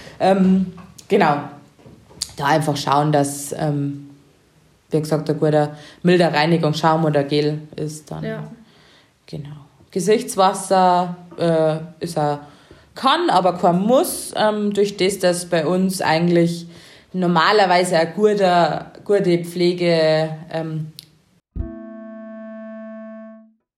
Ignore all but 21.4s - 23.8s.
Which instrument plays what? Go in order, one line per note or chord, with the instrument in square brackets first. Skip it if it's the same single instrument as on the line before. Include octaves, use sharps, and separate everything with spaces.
[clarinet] A3 [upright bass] B3 E4